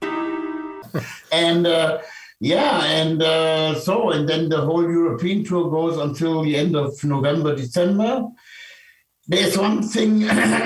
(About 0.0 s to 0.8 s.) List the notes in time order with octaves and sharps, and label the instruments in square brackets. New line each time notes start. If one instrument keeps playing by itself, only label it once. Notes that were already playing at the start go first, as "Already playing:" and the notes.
[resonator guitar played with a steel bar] D#4 E4 G4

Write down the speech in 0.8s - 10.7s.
and uh, yeah, and uh, so, and then the whole European tour goes until the end of November, December. There's one thing,